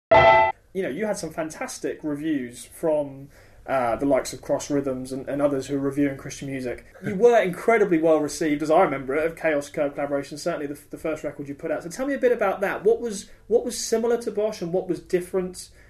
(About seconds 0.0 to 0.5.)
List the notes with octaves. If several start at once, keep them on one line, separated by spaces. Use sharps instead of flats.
E5 G5 A5